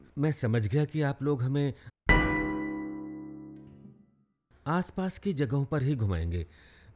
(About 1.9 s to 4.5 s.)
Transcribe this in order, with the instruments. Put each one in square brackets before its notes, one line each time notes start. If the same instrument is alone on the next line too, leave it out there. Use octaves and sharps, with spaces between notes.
[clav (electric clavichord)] C#2 G4 B4 [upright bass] D#4 [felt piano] B6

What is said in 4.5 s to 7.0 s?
आसपास की जगहों पर ही घुमाएँगे।